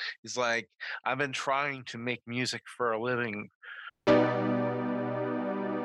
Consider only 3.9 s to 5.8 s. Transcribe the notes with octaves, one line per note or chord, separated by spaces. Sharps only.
B2 G3 B3 D#4 D5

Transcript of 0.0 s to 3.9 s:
He's like, I've been trying to make music for a living